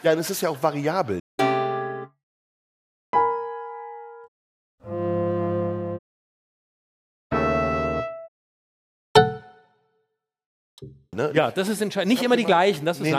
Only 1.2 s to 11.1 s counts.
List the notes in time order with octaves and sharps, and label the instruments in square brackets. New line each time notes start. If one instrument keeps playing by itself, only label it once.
[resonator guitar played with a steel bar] C3 G#3 A3 C#4 G4
[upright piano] A#4 G#5 B5
[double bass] G#2 F3
[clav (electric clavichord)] D#2 C#3 A3 [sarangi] E5
[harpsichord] A4 F#5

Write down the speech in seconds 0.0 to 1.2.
Ja, das ist ja auch variabel.